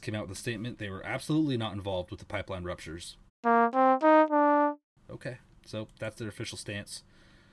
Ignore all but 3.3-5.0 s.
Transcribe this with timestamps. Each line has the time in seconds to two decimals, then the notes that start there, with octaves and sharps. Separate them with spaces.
3.45 A#3
3.74 C4
4.02 D#4
4.30 D4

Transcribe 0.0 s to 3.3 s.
came out with a statement they were absolutely not involved with the pipeline ruptures.